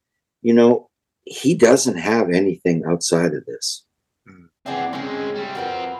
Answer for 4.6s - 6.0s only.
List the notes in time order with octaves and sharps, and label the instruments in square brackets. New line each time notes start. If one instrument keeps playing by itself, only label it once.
[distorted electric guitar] E3 C4 [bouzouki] G#4 D5 F#5
[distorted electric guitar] G#3 C4 [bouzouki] C#4 G#4
[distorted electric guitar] G3 C4
[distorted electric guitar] C4 F4 [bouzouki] F#4 A#4 B4